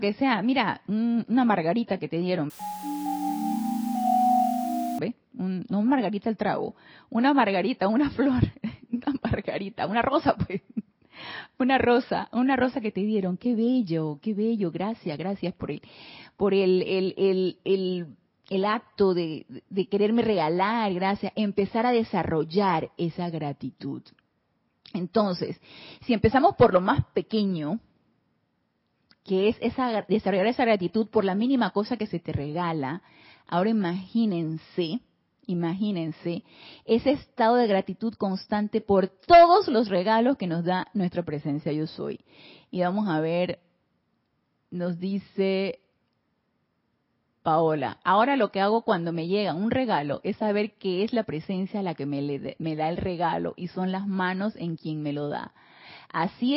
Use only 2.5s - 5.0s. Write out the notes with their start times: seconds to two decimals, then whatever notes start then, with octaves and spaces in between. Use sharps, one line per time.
2.59 F#3 G#5
2.83 D4
3.05 F#3 G5
3.28 A3
3.50 B3
3.73 B3
3.95 B3 F#5
4.04 F5
4.12 B3 F#5
4.40 B3 F5
4.62 D#4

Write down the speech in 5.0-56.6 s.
¿ve? Un, no una margarita el trago. Una margarita, una flor. Una margarita, una rosa, pues. Una rosa, una rosa que te dieron. Qué bello, qué bello. Gracias, gracias por el, por el, el, el, el, el acto de, de quererme regalar. Gracias. Empezar a desarrollar esa gratitud. Entonces, si empezamos por lo más pequeño, que es esa, desarrollar esa gratitud por la mínima cosa que se te regala. Ahora imagínense, imagínense ese estado de gratitud constante por todos los regalos que nos da nuestra presencia yo soy. Y vamos a ver, nos dice Paola, ahora lo que hago cuando me llega un regalo es saber qué es la presencia la que me da el regalo y son las manos en quien me lo da. Así